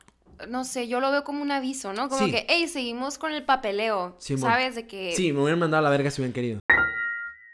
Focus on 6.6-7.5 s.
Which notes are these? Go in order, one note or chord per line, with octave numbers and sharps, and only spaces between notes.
F6 A#6 B6